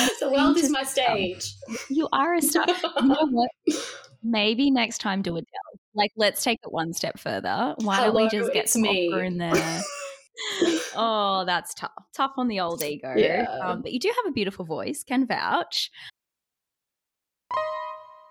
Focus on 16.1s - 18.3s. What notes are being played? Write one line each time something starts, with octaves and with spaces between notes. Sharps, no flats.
D#5 B5 C6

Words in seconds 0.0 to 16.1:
The world is my stage. you are a star. You know what? Maybe next time do Adele. Like, let's take it one step further. Why don't we just get some me. in there? oh, that's tough. Tough on the old ego. Yeah. Um, but you do have a beautiful voice, can vouch.